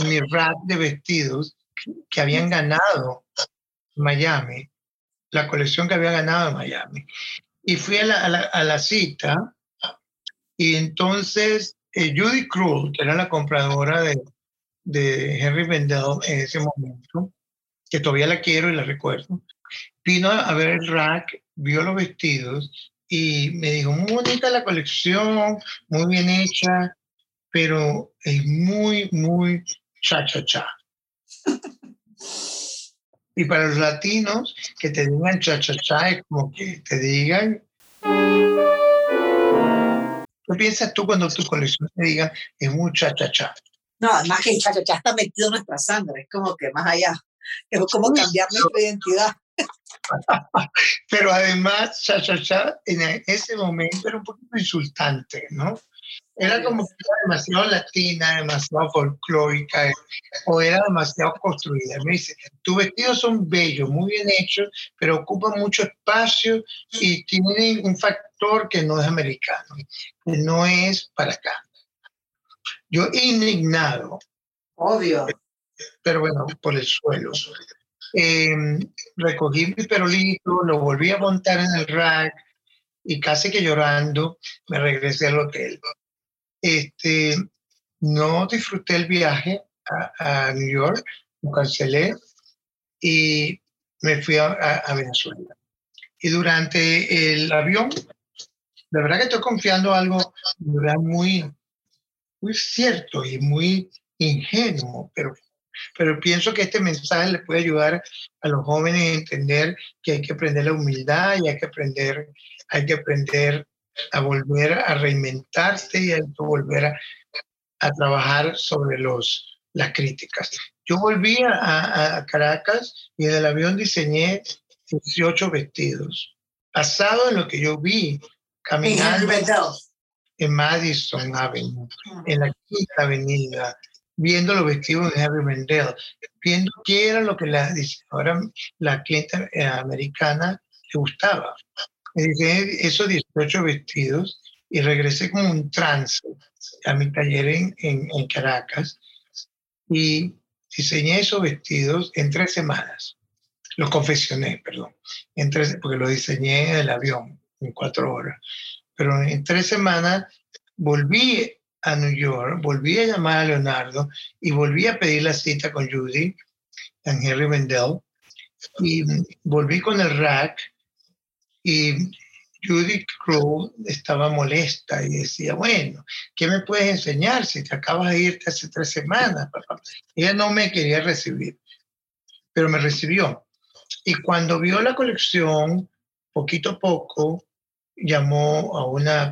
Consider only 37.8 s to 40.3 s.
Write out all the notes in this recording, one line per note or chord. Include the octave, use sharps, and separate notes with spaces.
G3 D4 G#4
D5
C4 C#4 F4 F#4 A4 B4
C3 D#3 E3 A#3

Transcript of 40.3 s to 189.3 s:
¿qué piensas tú cuando tu colección te diga es muy cha-cha-cha? No, además que el cha-cha-cha está metido en nuestra sangre, es como que más allá, es como cambiar nuestra identidad. Pero además, cha-cha-cha en ese momento era un poquito insultante, ¿no? Era como que era demasiado latina, demasiado folclórica, o era demasiado construida. Me dice, tus vestidos son bellos, muy bien hechos, pero ocupan mucho espacio y tienen un factor que no es americano, que no es para acá. Yo indignado. Obvio. Pero bueno, por el suelo. Em, recogí mi perolito, lo volví a montar en el rack y casi que llorando me regresé al hotel este, no disfruté el viaje a, New York, lo cancelé y me fui a, Venezuela. Y durante el avión, la verdad que estoy confiando algo muy, muy cierto y muy ingenuo, pero, pero pienso que este mensaje le puede ayudar a los jóvenes a entender que hay que aprender la humildad y hay que aprender, hay que aprender a volver a reinventarse y a volver a, a trabajar sobre los, las críticas. Yo volví a, a, Caracas y en el avión diseñé 18 vestidos, basado en lo que yo vi caminando. en Madison Avenue, en la Quinta Avenida, viendo los vestidos de Harry Mendel, viendo qué era lo que la diseñadora, la cliente eh, americana le gustaba. Me dice esos 18 vestidos y regresé como un trance a mi taller en, en, Caracas y diseñé esos vestidos en tres semanas. Los confeccioné, perdón, en tres, porque los diseñé en el avión en cuatro horas. Pero en tres semanas volví a New York, volví a llamar a Leonardo y volví a pedir la cita con Judy en Henry Mendel y volví con el rack y Judy Crow estaba molesta y decía, bueno, ¿qué me puedes enseñar si te acabas de irte hace tres semanas? Ella no me quería recibir, pero me recibió. Y cuando vio la colección, poquito a poco, llamó a una